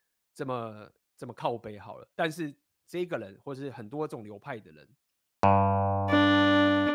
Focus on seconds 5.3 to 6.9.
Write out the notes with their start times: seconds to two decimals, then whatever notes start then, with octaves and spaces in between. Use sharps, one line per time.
5.43 G2
6.09 D4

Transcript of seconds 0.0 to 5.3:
这么这么靠北好了。但是这个人或者是很多这种流派的人。